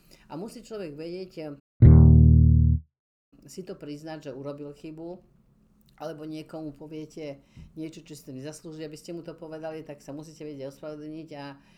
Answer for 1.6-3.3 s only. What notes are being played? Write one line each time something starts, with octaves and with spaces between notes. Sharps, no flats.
D#2 A#2